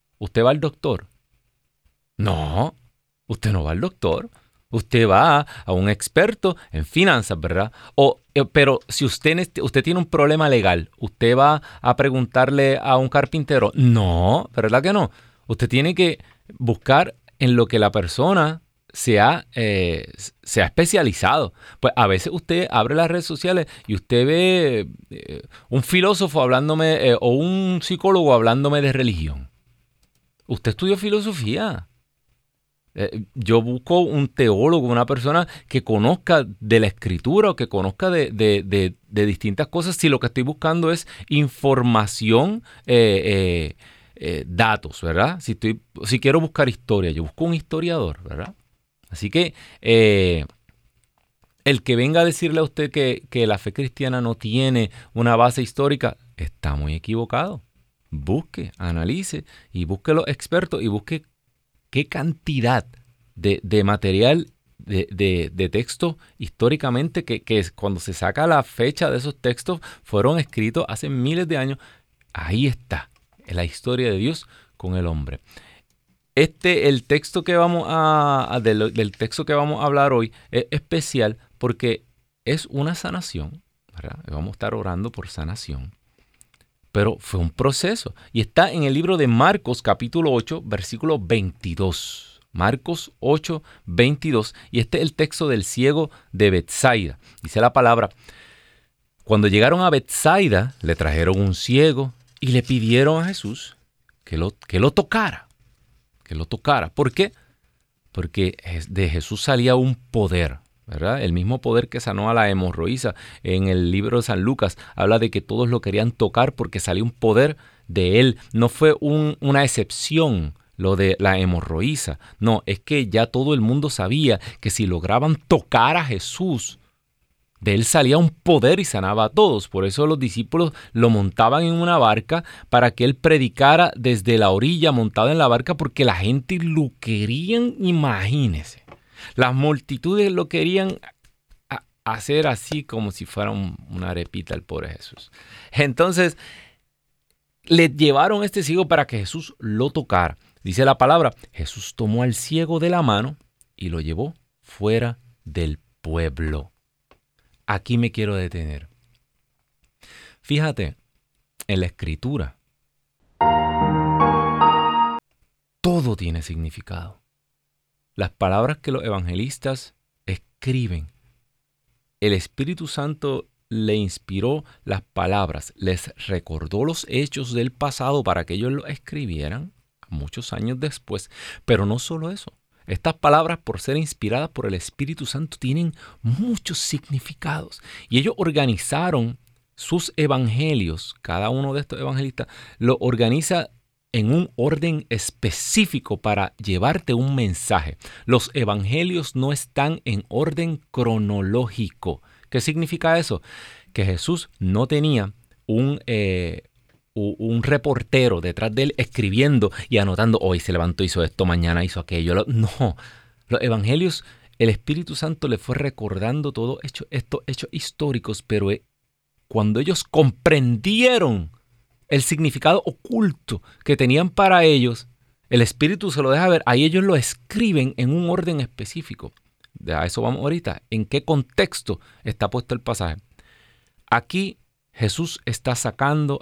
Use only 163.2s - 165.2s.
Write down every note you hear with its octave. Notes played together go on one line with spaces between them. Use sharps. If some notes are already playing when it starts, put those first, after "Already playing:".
D#2 F5 A#5
D#3
A#3 G#5 C#6
A#3 A#5 D#6